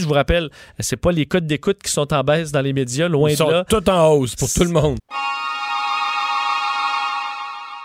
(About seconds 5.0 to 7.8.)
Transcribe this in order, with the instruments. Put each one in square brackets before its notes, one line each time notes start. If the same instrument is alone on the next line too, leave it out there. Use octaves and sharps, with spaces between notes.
[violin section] G#5 A#5 C#6 D#6 F6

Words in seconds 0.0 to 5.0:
Je vous rappelle, c'est pas les codes d'écoute qui sont en baisse dans les médias, loin Ils de sont là. tout en hausse pour tout le monde.